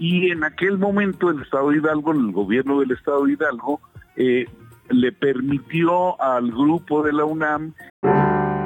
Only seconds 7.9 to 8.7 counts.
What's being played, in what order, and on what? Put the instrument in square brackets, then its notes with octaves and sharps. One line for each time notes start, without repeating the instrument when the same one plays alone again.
[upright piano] D2 D3 G3